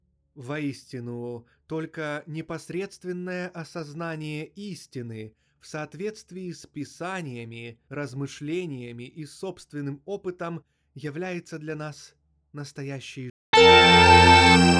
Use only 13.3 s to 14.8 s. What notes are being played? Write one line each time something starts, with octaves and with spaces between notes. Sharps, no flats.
F2 A4 A#4 G5 A5 E7